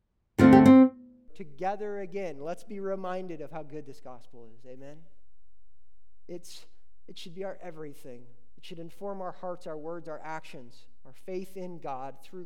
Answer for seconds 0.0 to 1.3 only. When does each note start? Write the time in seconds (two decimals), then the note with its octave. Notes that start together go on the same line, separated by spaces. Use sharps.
0.38 D2 D3 A3 C4 F4
0.53 G4
0.66 C4